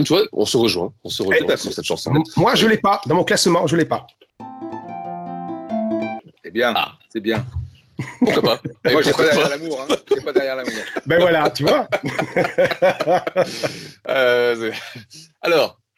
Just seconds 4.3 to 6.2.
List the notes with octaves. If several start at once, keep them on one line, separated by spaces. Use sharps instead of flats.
C4 A5
E4
A5
F3
G5
F3
C4
E4
A3 F5
E4
G5